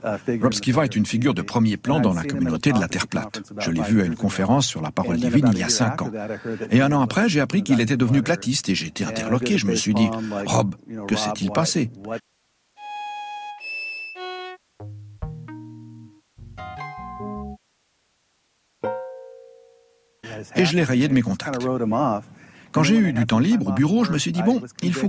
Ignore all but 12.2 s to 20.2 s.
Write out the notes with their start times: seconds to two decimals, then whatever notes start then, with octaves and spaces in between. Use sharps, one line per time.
12.80 G#5
13.61 E7
14.17 F#4
14.80 G#2
15.22 A#2 D#3
15.48 D#4
16.38 F#1 A#2
16.58 E2 G2 F4 D#5 F5 F#5
16.77 D3 G#4 G5 C6
16.97 B1 F#3 A#3
17.19 A#2 G#3 C4
17.36 C#2
18.84 A#4 C5 F#5 A#5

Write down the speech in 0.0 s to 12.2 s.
est une figure de premier plan dans la communauté de la Terre plate. Je l'ai vu à une conférence sur la parole divine il y a cinq ans. Et un an après, j'ai appris qu'il était devenu platiste et j'ai été interloqué. Je me suis dit, Rob, que s'est-il passé?